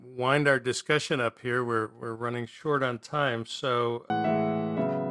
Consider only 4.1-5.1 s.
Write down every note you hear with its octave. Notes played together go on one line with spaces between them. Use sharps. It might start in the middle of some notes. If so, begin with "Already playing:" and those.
Already playing: A2 E3 G#3 F#5
A2 E3 G#3 E5
C#3 F#3 B3 E5